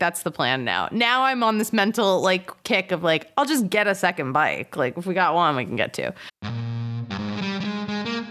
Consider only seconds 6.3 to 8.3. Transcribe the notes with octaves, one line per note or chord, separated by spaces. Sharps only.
G#2
A#2
G2
G#2
G#3
G3
G3
G#3
G#3
A#3